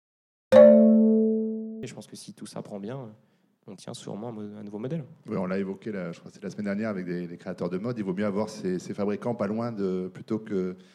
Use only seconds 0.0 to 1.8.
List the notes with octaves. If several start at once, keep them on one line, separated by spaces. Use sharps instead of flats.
A3 C5 D5